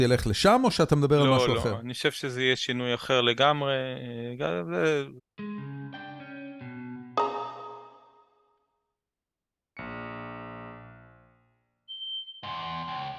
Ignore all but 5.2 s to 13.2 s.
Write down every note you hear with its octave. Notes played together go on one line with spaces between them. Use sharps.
G#3
C#3
D4 G5
C#4
B2
G#4 A#5
A#1 C#7
G7
E2 G#2 C6
C#2